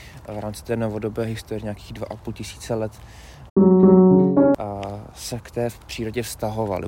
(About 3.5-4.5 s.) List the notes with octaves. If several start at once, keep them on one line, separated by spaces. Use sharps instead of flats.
F#3
F#3
C#3
C#4